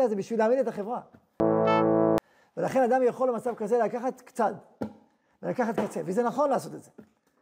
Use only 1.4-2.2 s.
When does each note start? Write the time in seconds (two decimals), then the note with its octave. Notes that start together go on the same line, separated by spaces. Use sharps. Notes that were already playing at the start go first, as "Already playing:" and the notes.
Already playing: A2 E3
1.65 A4